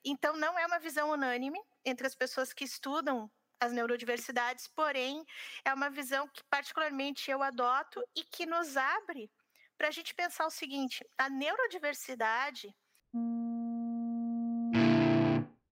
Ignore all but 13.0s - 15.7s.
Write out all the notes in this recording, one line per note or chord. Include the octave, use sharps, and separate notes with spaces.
A#3
A#2 D3 E4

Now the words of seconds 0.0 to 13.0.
Então, não é uma visão unânime entre as pessoas que estudam as neurodiversidades, porém, é uma visão que, particularmente, eu adoto e que nos abre para a gente pensar o seguinte: a neurodiversidade